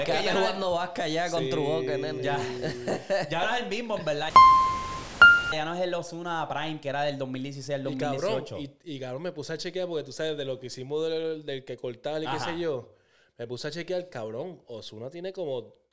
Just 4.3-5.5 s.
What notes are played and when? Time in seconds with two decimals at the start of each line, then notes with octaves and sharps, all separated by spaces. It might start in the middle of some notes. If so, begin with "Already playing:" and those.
4.36 C6
5.22 F6